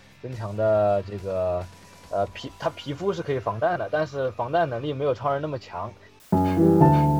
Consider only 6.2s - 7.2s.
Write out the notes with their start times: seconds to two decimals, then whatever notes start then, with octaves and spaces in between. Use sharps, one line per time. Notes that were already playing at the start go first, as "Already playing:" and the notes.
6.32 F#2
6.57 E3 G3
6.81 D2 A5